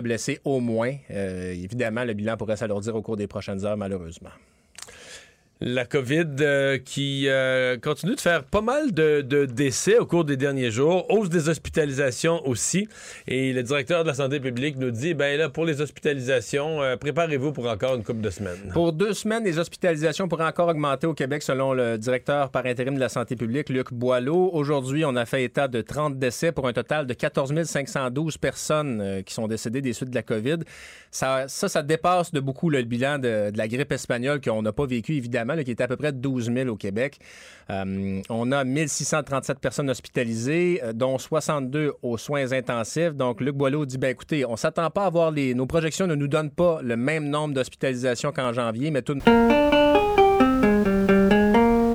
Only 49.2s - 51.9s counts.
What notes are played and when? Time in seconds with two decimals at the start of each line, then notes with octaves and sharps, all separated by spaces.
49.27 A#3
49.50 D4
49.72 D4
49.95 G#4
50.18 G4
50.40 C4
50.63 G#3
50.85 G3
51.09 G3
51.31 G#3
51.54 A#3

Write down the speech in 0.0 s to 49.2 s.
blessés au moins. Euh, évidemment, le bilan pourrait s'alourdir au cours des prochaines heures, malheureusement. La COVID euh, qui euh, continue de faire pas mal de, décès au cours des derniers jours, hausse des hospitalisations aussi. Et le directeur de la santé publique nous dit, ben là, pour les hospitalisations, euh, préparez-vous pour encore une couple de semaines. Pour deux semaines, les hospitalisations pourraient encore augmenter au Québec, selon le directeur par intérim de la santé publique, Luc Boileau. Aujourd'hui, on a fait état de 30 décès pour un total de 14 512 personnes qui sont décédées des suites de la COVID. Ça, ça, dépasse de beaucoup le bilan de, de la grippe espagnole qu'on n'a pas vécu, évidemment, qui était à peu près 12 000 au Québec. Euh, on a 1637 personnes hospitalisées, euh, dont 62 aux soins intensifs. Donc, Luc Boileau dit, ben écoutez, on s'attend pas à voir les... Nos projections ne nous donnent pas le même nombre d'hospitalisations qu'en janvier, mais tout de